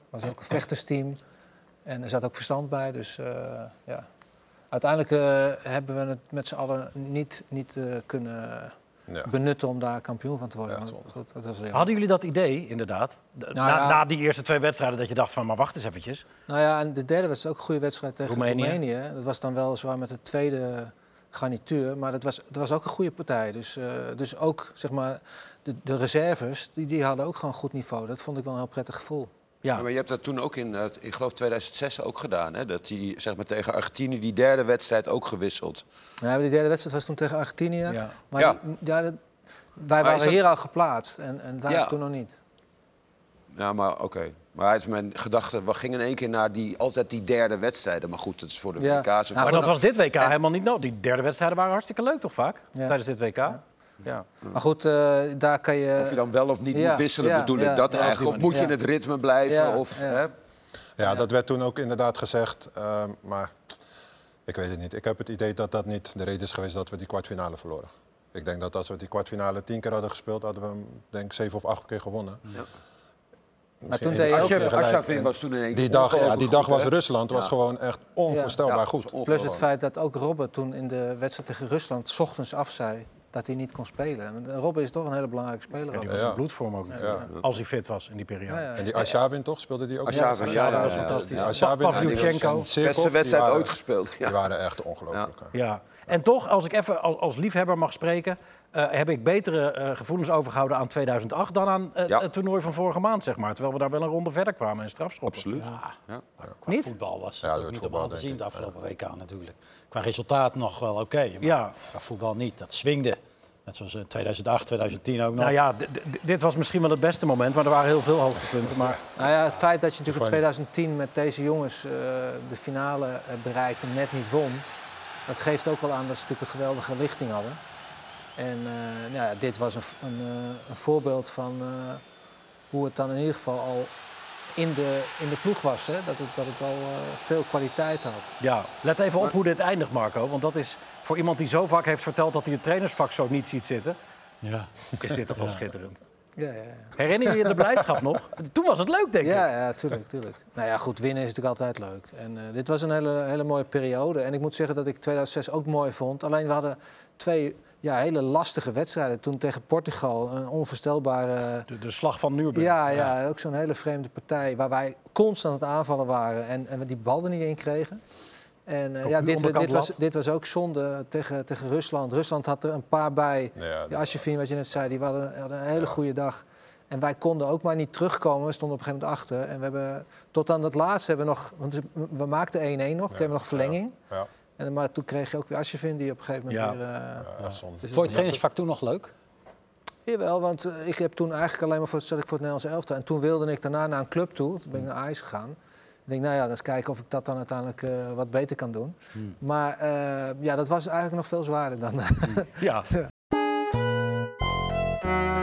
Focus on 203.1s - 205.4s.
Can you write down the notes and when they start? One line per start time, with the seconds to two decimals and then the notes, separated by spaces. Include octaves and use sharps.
203.32 D4 G#4
203.73 A#2 B4
204.40 F1 C6
204.72 E5
205.05 D#2 F#3